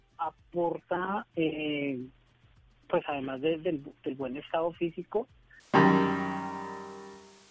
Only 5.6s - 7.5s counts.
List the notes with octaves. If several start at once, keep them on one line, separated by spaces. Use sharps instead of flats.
F#2 D#3 G3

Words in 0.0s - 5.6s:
aporta eh, pues además del, buen estado físico